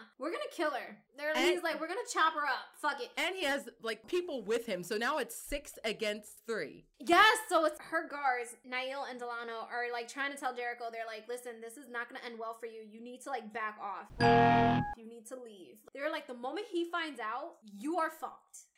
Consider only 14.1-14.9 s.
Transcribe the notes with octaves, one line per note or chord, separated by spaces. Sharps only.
E2 B2 A#4 F5 G#5 G#6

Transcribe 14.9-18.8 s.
You need to leave. They're like, the moment he finds out, you are fucked.